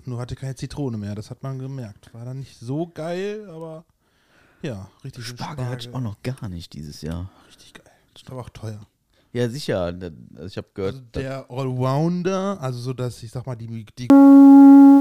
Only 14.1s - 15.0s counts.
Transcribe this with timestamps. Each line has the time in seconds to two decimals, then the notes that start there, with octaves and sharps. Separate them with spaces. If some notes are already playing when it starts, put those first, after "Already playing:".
Already playing: C#4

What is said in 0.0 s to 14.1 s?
Nur hatte keine Zitrone mehr. Das hat man gemerkt. War dann nicht so geil, aber ja, richtig schön Spargel hatte ich auch noch gar nicht dieses Jahr. Richtig geil. Das war auch teuer. Ja, sicher. Also ich habe gehört, Also der Allrounder, also so dass ich sag mal, die, die